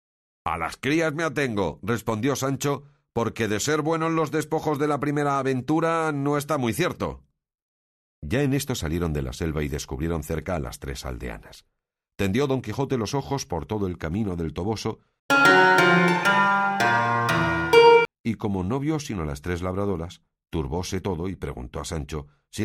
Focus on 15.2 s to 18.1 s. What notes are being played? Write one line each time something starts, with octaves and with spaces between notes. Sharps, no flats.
C#4
F#3
F3
A5
G3
A#2
E2
A#4